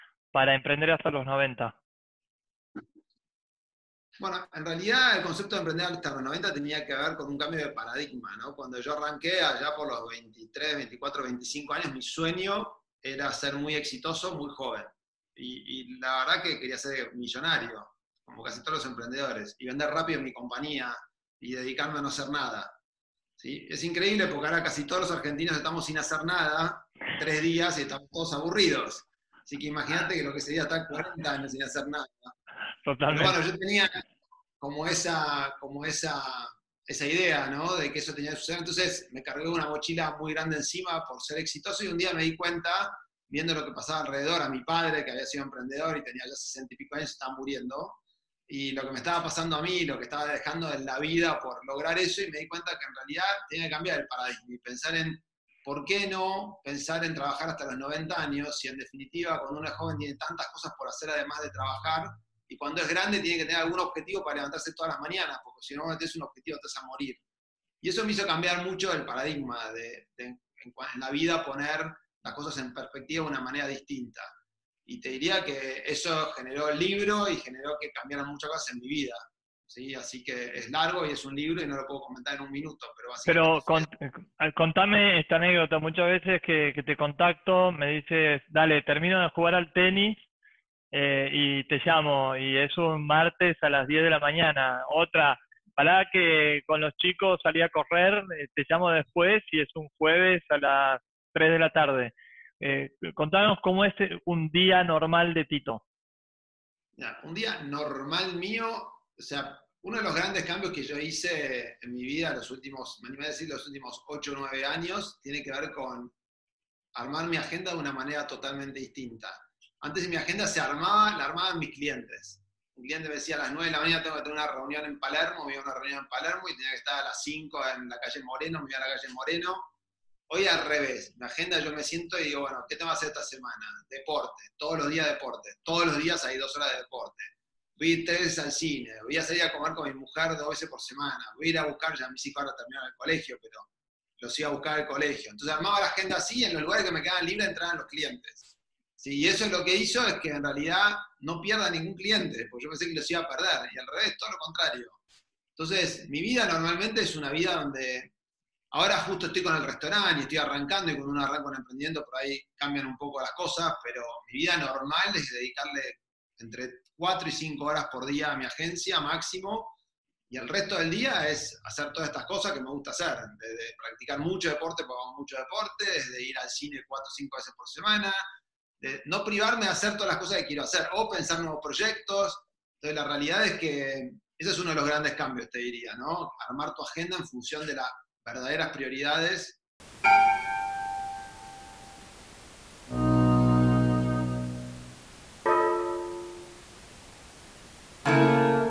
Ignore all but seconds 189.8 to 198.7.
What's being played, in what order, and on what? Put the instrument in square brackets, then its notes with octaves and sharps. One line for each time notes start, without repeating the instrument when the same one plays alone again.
[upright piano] G5 A5 F6 C#7 D7
[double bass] B1 D#4
[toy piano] F4 C#5 D6 [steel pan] A4 D#5
[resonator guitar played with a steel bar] C#3 A3 E4 [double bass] A#3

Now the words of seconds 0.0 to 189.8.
para emprender hasta los 90? Bueno, en realidad el concepto de emprender hasta los 90 tenía que ver con un cambio de paradigma, ¿no? Cuando yo arranqué allá por los 23, 24, 25 años, mi sueño era ser muy exitoso muy joven. Y, la verdad que quería ser millonario, como casi todos los emprendedores, y vender rápido mi compañía y dedicarme a no hacer nada. ¿sí? Es increíble porque ahora casi todos los argentinos estamos sin hacer nada, tres días y estamos todos aburridos. Así que imagínate que lo que sería estar 40 años sin hacer nada. Totalmente. Pero bueno, yo tenía como esa, como esa, esa idea, ¿no? De que eso tenía que suceder. Entonces me cargué una mochila muy grande encima por ser exitoso y un día me di cuenta, viendo lo que pasaba alrededor, a mi padre, que había sido emprendedor y tenía ya 60 y pico años, estaba muriendo, y lo que me estaba pasando a mí, lo que estaba dejando en la vida por lograr eso, y me di cuenta que en realidad tenía que cambiar el paradigma y pensar en, ¿por qué no pensar en trabajar hasta los 90 años si en definitiva cuando uno es joven tiene tantas cosas por hacer además de trabajar? Y cuando es grande tiene que tener algún objetivo para levantarse todas las mañanas, porque si no metes un objetivo te vas a morir. Y eso me hizo cambiar mucho el paradigma de, de en, en la vida poner las cosas en perspectiva de una manera distinta. Y te diría que eso generó el libro y generó que cambiaran muchas cosas en mi vida. ¿sí? Así que es largo y es un libro y no lo puedo comentar en un minuto. Pero, pero con, contame esta anécdota. Muchas veces que, que, te contacto me dices, dale, termino de jugar al tenis eh, y te llamo. Y es un martes a las 10 de la mañana. Otra, para que con los chicos salí a correr, eh, te llamo después y es un jueves a las 3 de la tarde. Eh, contanos cómo es un día normal de Tito. Un día normal mío, o sea, uno de los grandes cambios que yo hice en mi vida los últimos, me animé a decir, los últimos 8 o 9 años, tiene que ver con armar mi agenda de una manera totalmente distinta. Antes mi agenda se armaba, la armaban mis clientes. Un cliente me decía a las 9 de la mañana tengo que tener una reunión en Palermo, me iba a una reunión en Palermo y tenía que estar a las 5 en la calle Moreno, me iba a la calle Moreno, Hoy al revés, la agenda yo me siento y digo, bueno, ¿qué te va a hacer esta semana? Deporte, todos los días deporte, todos los días hay dos horas de deporte. Voy tres al cine, voy a salir a comer con mi mujer dos veces por semana, voy a ir a buscar, ya mis hijos ahora terminaron el colegio, pero los iba a buscar al colegio. Entonces armaba la agenda así, en los lugares que me quedaban libres entraban los clientes. Sí, y eso es lo que hizo es que en realidad no pierda ningún cliente, porque yo pensé que los iba a perder, y al revés, todo lo contrario. Entonces, mi vida normalmente es una vida donde Ahora justo estoy con el restaurante y estoy arrancando y cuando uno arranca un emprendimiento por ahí cambian un poco las cosas, pero mi vida normal es dedicarle entre 4 y 5 horas por día a mi agencia máximo y el resto del día es hacer todas estas cosas que me gusta hacer, de practicar mucho deporte, porque mucho deporte, desde ir al cine 4 o 5 veces por semana, de no privarme de hacer todas las cosas que quiero hacer o pensar nuevos proyectos. Entonces la realidad es que ese es uno de los grandes cambios, te diría, ¿no? Armar tu agenda en función de la verdaderas prioridades